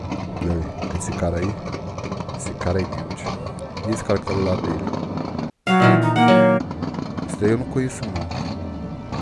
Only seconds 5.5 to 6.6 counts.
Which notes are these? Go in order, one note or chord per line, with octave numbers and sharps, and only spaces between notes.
F#3 F5
A#2 D#3 E3
D#4
A#3 F#5
F#3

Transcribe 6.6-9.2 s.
Esse daí eu não conheço não.